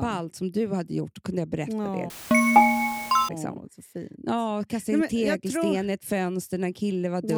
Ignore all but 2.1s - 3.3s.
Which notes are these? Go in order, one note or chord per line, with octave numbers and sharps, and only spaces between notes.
A#3 C#7
G#5
C6 E6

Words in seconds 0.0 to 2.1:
ballt som du hade gjort. Kunde jag berätta det.